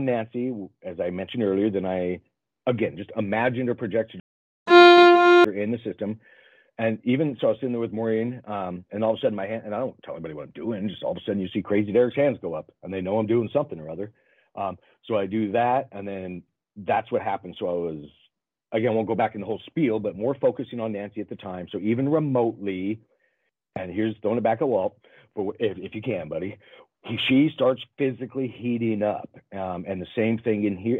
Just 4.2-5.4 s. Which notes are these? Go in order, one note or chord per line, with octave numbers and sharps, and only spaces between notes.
F4
F4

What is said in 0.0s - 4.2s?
Nancy, as I mentioned earlier. Then I, again, just imagined or projected